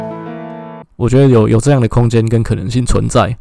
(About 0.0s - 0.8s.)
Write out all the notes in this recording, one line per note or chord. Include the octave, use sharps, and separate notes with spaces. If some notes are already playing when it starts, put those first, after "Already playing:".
Already playing: A2 E3 A3
E4
A#3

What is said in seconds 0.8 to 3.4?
我觉得有有这样的空间跟可能性存在。